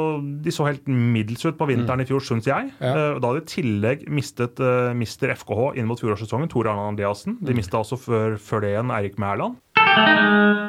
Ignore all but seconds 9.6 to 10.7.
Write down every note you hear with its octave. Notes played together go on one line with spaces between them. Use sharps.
A4
G4
A3
D#4
G#3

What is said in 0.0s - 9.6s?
de så helt middels ut på vinteren i fjor, syns jeg. Mm. Ja. Da hadde de i tillegg mistet uh, mister FKH inn mot fjorårssesongen, Tor Arne Andreassen. Mm. De mista også før, før det igjen Eirik Mæland.